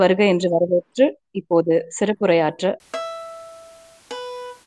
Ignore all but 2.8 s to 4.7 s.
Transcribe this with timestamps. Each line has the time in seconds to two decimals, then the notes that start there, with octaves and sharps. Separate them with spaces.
2.94 E5
4.11 B4